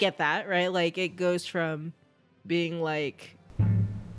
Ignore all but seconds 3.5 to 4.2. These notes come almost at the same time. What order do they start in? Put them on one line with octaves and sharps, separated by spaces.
G#2 F3 G3